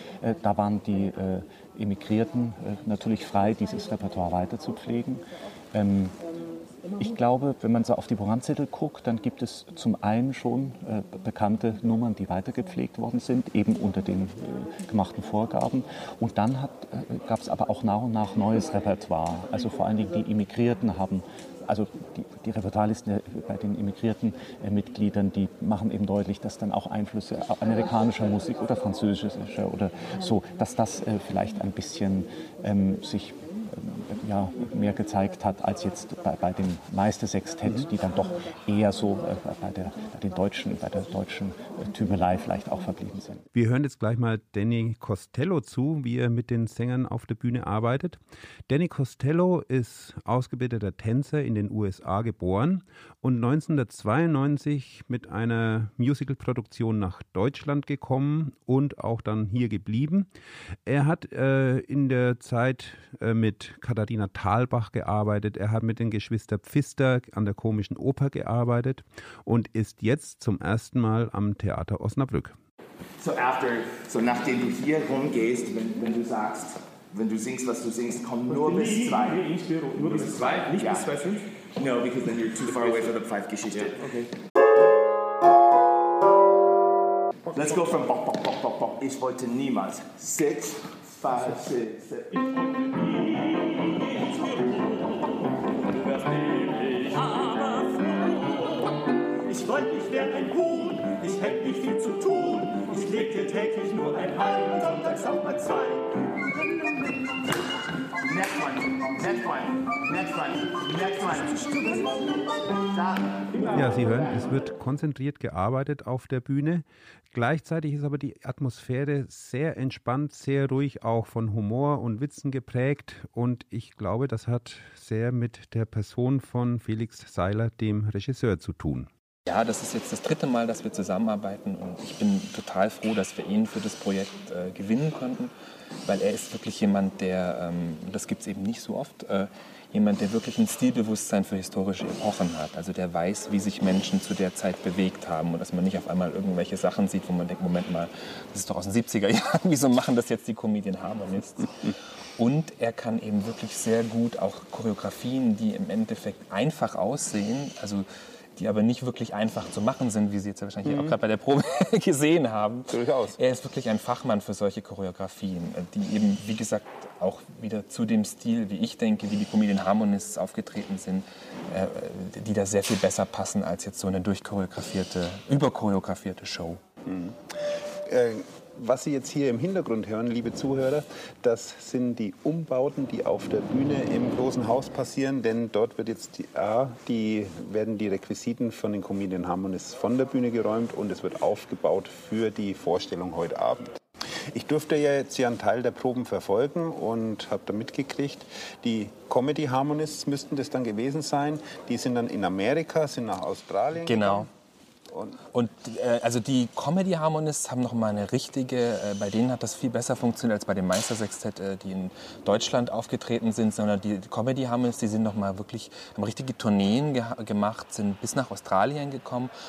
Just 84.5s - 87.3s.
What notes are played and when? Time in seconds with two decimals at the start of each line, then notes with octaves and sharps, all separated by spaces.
84.55 G#4 A4 C5 C#5
84.76 G#3 C#5
85.42 F4 G#5 C#6
85.72 B4
86.21 G3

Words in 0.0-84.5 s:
Äh, da waren die äh, Emigrierten äh, natürlich frei, dieses Repertoire weiter zu pflegen. Ähm, ich glaube, wenn man so auf die Programmzettel guckt, dann gibt es zum einen schon äh, bekannte Nummern, die weitergepflegt worden sind, eben unter den äh, gemachten Vorgaben. Und dann äh, gab es aber auch nach und nach neues Repertoire. Also vor allen Dingen die Immigrierten haben also die, die Repertoirelisten bei den immigrierten äh, Mitgliedern, die machen eben deutlich, dass dann auch Einflüsse amerikanischer Musik oder französischer oder so, dass das äh, vielleicht ein bisschen ähm, sich ja, mehr gezeigt hat als jetzt bei, bei dem Meistersextett, die dann doch eher so äh, bei, der, bei den deutschen, bei der deutschen äh, Tübelei vielleicht auch verblieben sind. Wir hören jetzt gleich mal Danny Costello zu, wie er mit den Sängern auf der Bühne arbeitet. Danny Costello ist ausgebildeter Tänzer in den USA geboren und 1992 mit einer Musicalproduktion nach Deutschland gekommen und auch dann hier geblieben. Er hat äh, in der Zeit äh, mit Katharina Katharina Thalbach gearbeitet, er hat mit den Geschwister Pfister an der Komischen Oper gearbeitet und ist jetzt zum ersten Mal am Theater Osnabrück. So after, so nachdem du hier rumgehst, wenn, wenn du sagst, wenn du singst, was du singst, komm nur bis zwei. Nur bis zwei? Nicht bis zwei fünf? No, because then you're too far away for the five Geschichte. Yeah, okay.